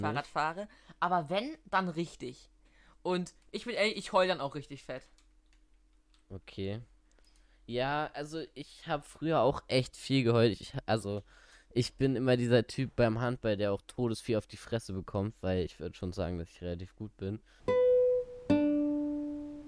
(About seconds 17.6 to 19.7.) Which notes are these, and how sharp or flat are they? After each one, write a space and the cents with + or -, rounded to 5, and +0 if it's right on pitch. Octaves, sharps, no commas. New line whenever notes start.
B4 +20
D4 +0